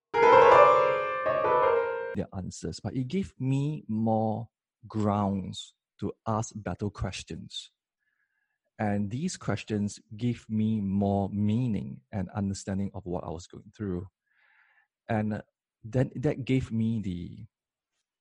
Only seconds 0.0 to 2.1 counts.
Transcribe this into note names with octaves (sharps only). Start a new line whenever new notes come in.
G#4 A#4
A4 B4
A#4 C5
B4 C#5
C5 D5
C#5 D#5
A4 B4
A#4 C5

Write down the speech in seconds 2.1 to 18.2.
the answers, but it gave me more grounds to ask better questions and these questions give me more meaning and understanding of what I was going through. And then that gave me the